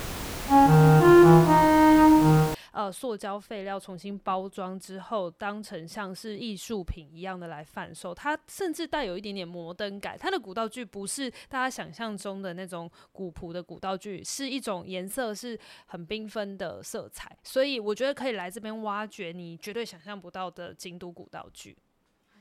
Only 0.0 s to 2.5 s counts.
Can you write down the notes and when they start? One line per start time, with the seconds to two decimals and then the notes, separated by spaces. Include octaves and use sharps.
0.49 C#4
0.67 D#3
1.01 F4
1.24 E3
1.44 D#4
2.19 D#3